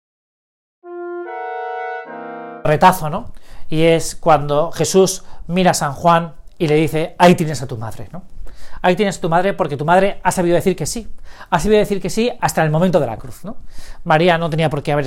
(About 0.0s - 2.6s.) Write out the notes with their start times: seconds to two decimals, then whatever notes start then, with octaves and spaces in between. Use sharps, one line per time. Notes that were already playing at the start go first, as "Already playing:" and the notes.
0.85 F4
1.25 A4 A#4 E5 F#5
2.07 E3 A#3 C4 D#4 F5